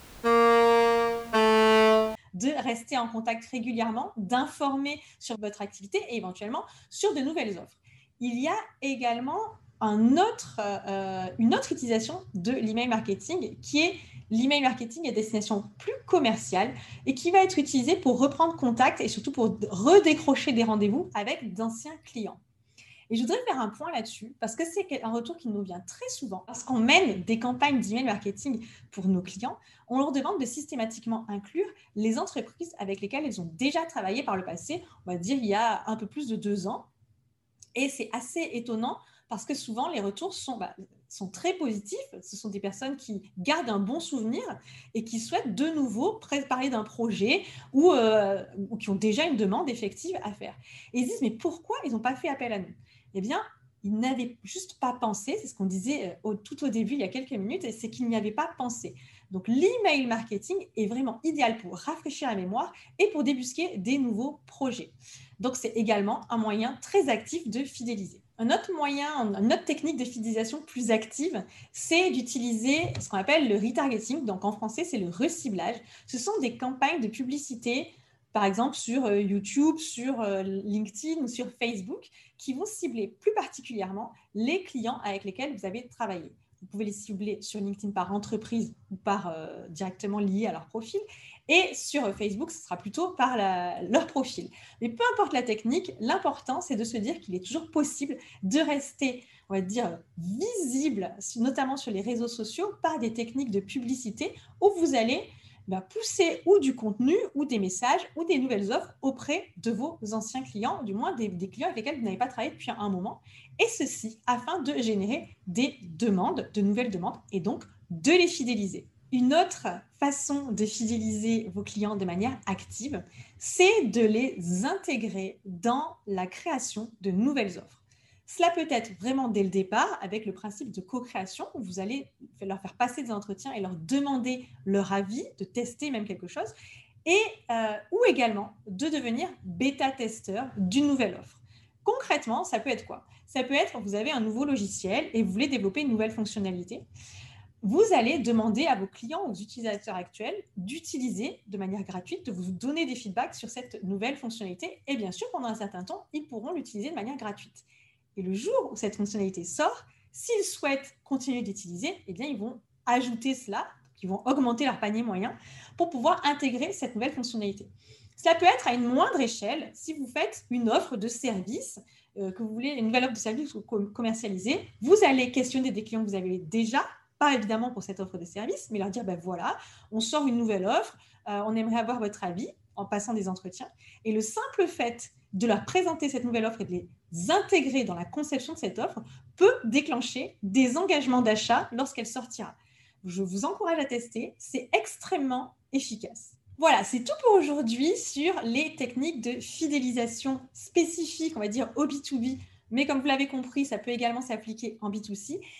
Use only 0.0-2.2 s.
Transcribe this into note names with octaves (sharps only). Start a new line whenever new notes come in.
A#3
A3